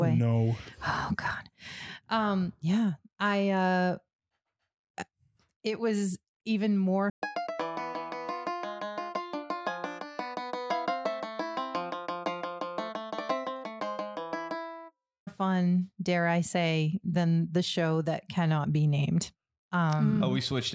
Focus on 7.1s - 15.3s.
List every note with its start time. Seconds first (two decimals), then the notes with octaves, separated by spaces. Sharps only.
7.23 G#5
7.36 F5
7.48 E5
7.59 E3 D5
7.77 B3
7.95 E3
8.12 B3
8.29 F4
8.47 F4
8.63 G#3
8.81 G#3
8.98 F4
9.15 F4 F5
9.33 D4
9.50 F4
9.66 F3 G#5
9.84 D4
10.01 D4
10.19 B3
10.37 B3
10.53 B3
10.70 E4 F5
10.88 C4 F5
11.05 A3 E5
11.23 A3
11.39 E4
11.57 C4
11.75 F3
11.92 F3
12.08 F3
12.26 F3 F5
12.43 F3
12.61 F3
12.78 A3
12.95 A3
13.12 A3
13.18 D5
13.29 C4 E5
13.47 C4
13.65 A3
13.81 G#3 C5
13.99 G#3
14.17 E3
14.33 E4
14.51 E4